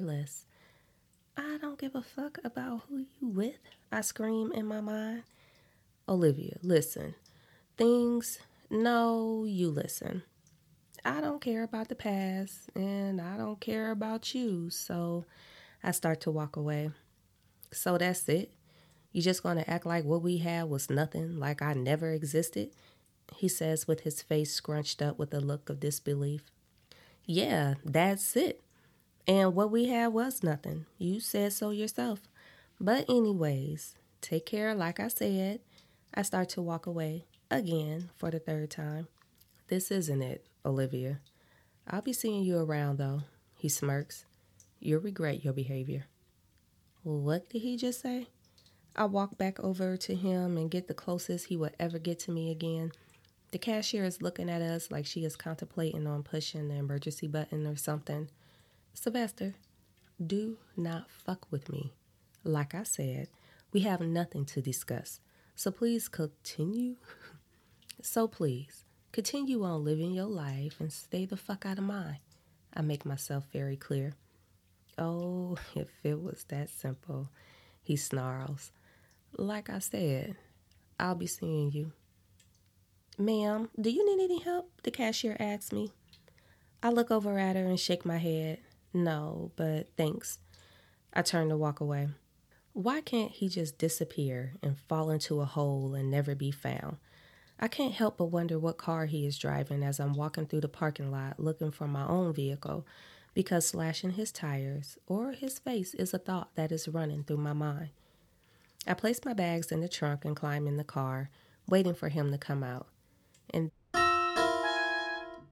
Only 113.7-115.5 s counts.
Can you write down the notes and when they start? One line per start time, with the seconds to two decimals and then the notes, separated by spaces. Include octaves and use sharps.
113.94 F4 A#5 E6
114.36 E4 F4 A#4
114.63 G#5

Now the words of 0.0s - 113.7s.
less. I don't give a fuck about who you with, I scream in my mind. Olivia, listen. Things, no, you listen. I don't care about the past, and I don't care about you, so I start to walk away. So that's it. You just gonna act like what we had was nothing, like I never existed? He says with his face scrunched up with a look of disbelief. Yeah, that's it. And what we had was nothing. You said so yourself. But, anyways, take care, like I said. I start to walk away again for the third time. This isn't it, Olivia. I'll be seeing you around, though. He smirks. You'll regret your behavior. What did he just say? I walk back over to him and get the closest he would ever get to me again. The cashier is looking at us like she is contemplating on pushing the emergency button or something. Sylvester, do not fuck with me. Like I said, we have nothing to discuss. So please continue. so please, continue on living your life and stay the fuck out of mine. I make myself very clear. Oh, if it was that simple, he snarls. Like I said, I'll be seeing you. Ma'am, do you need any help? The cashier asks me. I look over at her and shake my head. No, but thanks. I turn to walk away. Why can't he just disappear and fall into a hole and never be found? I can't help but wonder what car he is driving as I'm walking through the parking lot looking for my own vehicle because slashing his tires or his face is a thought that is running through my mind. I place my bags in the trunk and climb in the car, waiting for him to come out. And